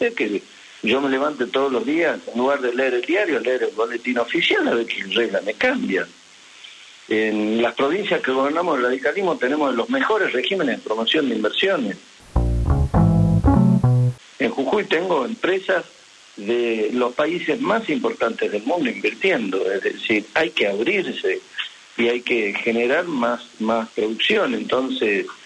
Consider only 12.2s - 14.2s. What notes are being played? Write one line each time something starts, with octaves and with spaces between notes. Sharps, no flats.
A#1
D#1 C#2
A1 G#2 C3 E3
C#2 G2 C#4
C3 F#3 A3
B2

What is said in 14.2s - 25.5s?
En Jujuy tengo empresas de los países más importantes del mundo invirtiendo, es decir, hay que abrirse y hay que generar más, más producción, entonces,